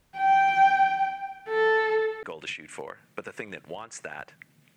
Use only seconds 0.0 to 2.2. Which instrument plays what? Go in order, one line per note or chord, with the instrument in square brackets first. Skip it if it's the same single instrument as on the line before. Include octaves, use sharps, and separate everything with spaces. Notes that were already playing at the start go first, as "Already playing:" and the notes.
[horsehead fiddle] G5
A4